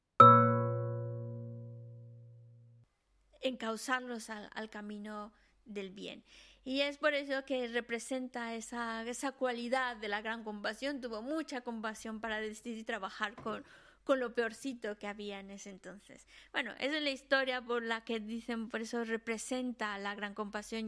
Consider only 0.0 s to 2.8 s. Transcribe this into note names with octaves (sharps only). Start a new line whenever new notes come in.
A#2 B4 C#5 E6